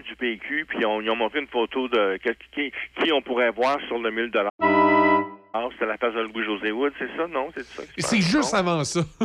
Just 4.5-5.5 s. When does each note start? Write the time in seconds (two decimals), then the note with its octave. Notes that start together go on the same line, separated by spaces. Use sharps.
4.62 G2 D#4 E5 B5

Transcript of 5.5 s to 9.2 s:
C'était la place de Louis-José Wood, c'est ça, non? C'est ça? c'est juste non? avant ça.